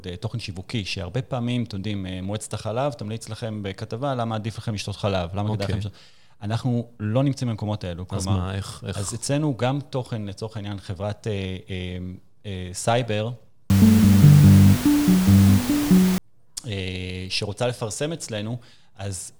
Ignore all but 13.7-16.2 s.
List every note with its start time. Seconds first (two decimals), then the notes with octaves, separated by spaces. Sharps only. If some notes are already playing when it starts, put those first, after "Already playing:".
Already playing: G2
13.82 A3
14.03 G2
14.23 D3
14.43 G2
14.66 B3
14.85 D4
15.07 F#3
15.27 G2
15.48 B3
15.69 D4
15.90 F#3